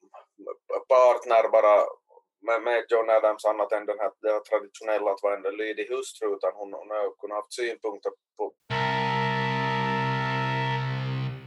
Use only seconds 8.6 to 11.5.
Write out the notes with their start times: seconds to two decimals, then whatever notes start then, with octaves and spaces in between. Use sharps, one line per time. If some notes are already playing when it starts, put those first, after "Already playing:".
8.71 C2 A#4 E5 A5